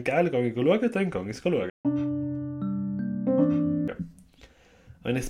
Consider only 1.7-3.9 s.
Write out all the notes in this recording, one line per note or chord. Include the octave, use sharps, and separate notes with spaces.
C3 D4
C3
G3
A#3
C4
E3 D4